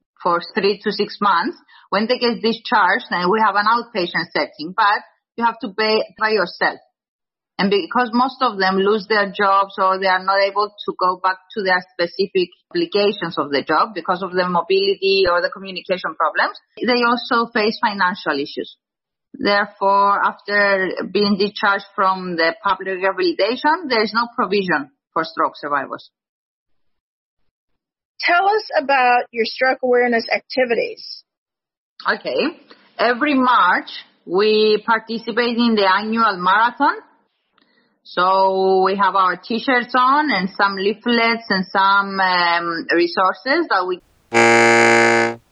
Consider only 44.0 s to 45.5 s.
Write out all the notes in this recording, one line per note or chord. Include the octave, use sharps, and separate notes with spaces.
A#2